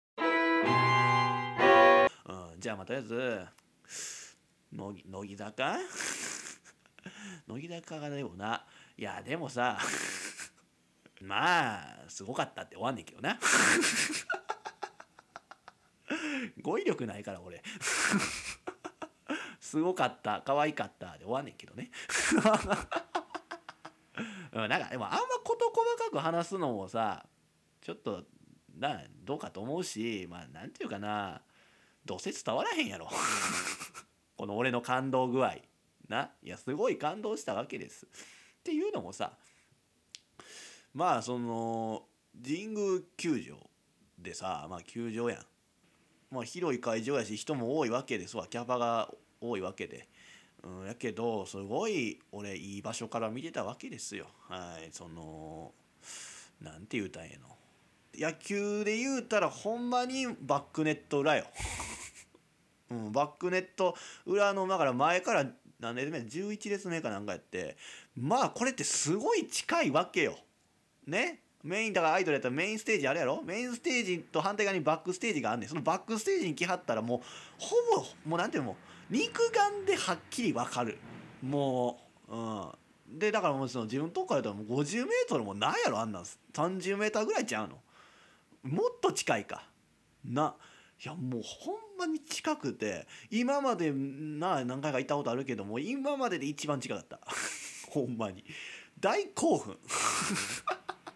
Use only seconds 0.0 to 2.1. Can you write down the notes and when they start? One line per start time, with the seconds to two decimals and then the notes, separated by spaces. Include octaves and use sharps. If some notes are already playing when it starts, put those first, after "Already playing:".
0.19 E4 B4
0.64 B2 G4 G#4 C6
1.57 B3 F4 G4 B4 C#5 D#5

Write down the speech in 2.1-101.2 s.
うん、じゃあまあとりあえず乃木坂？乃木坂がでもな。いやでもさまあすごかったって終わんねんけどな。語彙力ないから俺。すごかった可愛かったで終わんねんけどね。うん、なんかでもあんま事細かく話すのもさちょっとなどうかと思うしまあなんていうかなどうせ伝わらへんやろ。この俺の感動具合。ないやすごい感動したわけです。っていうのもさまあその神宮球場でさまあ球場やん。まあ広い会場やし人も多いわけですわキャパが多いわけで。うん、やけどすごい俺いい場所から見てたわけですよ。はいそのなんて言うたんやの。野球で言うたらほんまにバックネット裏よ。うん、バックネット裏のだから前から何列目11列目かなんかやって まあこれってすごい近いわけよ。ね？メインだからアイドルやったらメインステージあるやろ？メインステージと反対側にバックステージがあんねん。そのバックステージに来はったらもうほぼもうなんていうの？肉眼ではっきり分かる。もううん。でだからもうその自分のとこから言ったらもう50メートルもないやろ？あんなん。30メーターぐらいちゃうの。もっと近いか。な。いやもうほんまに近くて。今までな何回か行ったことあるけども今までで一番近かった。ほんまに。大興奮。